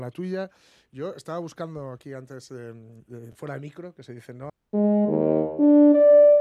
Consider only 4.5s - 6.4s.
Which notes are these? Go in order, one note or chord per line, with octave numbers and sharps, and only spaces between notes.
G#3
D#2
D4
D5